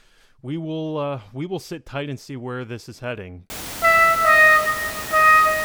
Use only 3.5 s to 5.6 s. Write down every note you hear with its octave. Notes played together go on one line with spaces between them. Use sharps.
E5
D#5
D#5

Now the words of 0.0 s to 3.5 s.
we will uh, we will sit tight and see where this is heading.